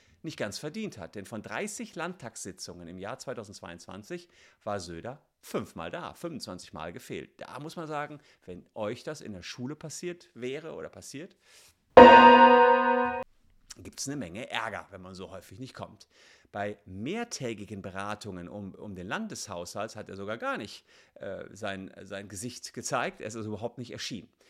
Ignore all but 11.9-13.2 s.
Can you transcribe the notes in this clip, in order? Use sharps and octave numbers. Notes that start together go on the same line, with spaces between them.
B3 C5 A#5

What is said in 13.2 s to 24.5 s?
gibt es eine Menge Ärger, wenn man so häufig nicht kommt. Bei mehrtägigen Beratungen um, um den Landeshaushalt hat er sogar gar nicht äh, sein, sein Gesicht gezeigt, er ist also überhaupt nicht erschienen.